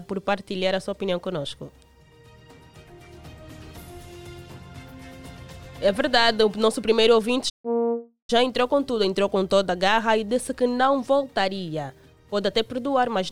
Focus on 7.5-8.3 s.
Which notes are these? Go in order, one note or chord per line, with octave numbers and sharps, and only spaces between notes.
A#3